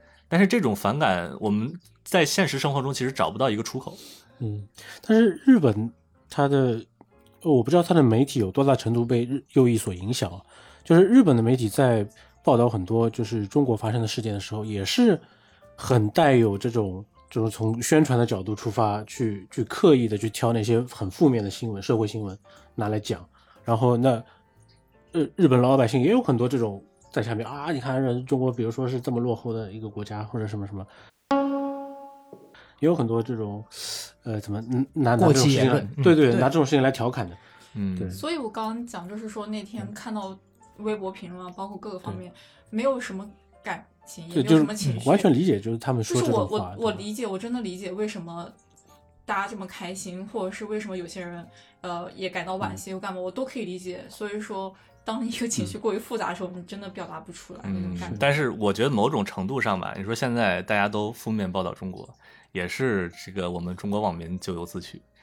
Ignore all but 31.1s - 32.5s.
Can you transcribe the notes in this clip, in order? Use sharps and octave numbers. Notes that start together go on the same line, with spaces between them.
C#4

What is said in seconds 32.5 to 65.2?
也有很多这种呃怎么嗯拿这种事情对对，拿这种事情来调侃的。嗯，对所以我刚刚讲就是说那天看到微博评论啊，包括各个方面，没有什么感情，也，没有什么情绪，完全理解，就是他们就是我说这种话。我我理解，我真的理解为什么大家这么开心，或者是为什么有些人呃也感到惋惜又干嘛，我都可以理解。所以说，当一个情绪过于复杂的时候，你真的表达不出来那种嗯感觉。但是我觉得某种程度上吧，你说现在大家都负面报道中国，也是这个我们中国网民咎由自取。